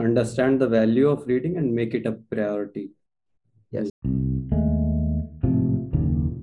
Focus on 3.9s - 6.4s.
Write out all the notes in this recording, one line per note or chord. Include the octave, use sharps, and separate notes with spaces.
C2
D#2 G#3 A3
A1 G#2 C3 F3
F#1 D#2 A#2 C#3